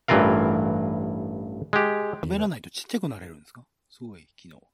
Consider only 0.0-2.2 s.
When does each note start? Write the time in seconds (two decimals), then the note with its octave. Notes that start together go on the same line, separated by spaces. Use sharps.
0.08 A1 G2 E3 F4 A#4 F5
1.73 G#3 G4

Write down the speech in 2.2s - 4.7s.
喋らないとちっちゃくなれるんですか？すごい、昨日。